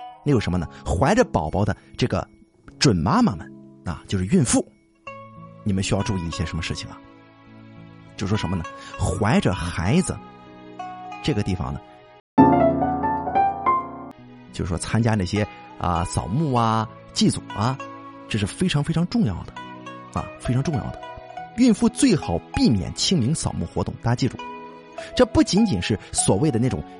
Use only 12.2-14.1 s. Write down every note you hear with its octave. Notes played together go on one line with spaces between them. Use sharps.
E2 C#3 F3 A5
F5
E5
F#5
A5
F#5
G5
C6